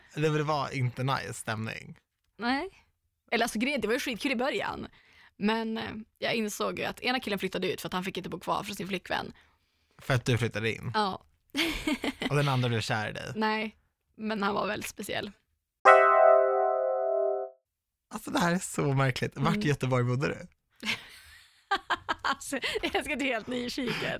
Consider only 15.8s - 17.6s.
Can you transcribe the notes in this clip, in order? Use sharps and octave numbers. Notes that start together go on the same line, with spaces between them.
G4 C5 D#5 E5 F#5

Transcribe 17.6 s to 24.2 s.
Alltså det här är så märkligt. Vart i Göteborg bodde du? Alltså, jag ska till helt nyfiken.